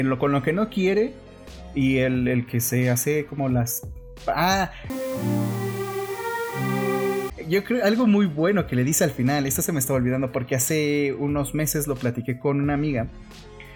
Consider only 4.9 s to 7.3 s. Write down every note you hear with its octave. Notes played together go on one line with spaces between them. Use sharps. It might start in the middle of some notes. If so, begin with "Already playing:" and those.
Already playing: C4
A#2 G3 D4
G4
A#4
C3 G3 G4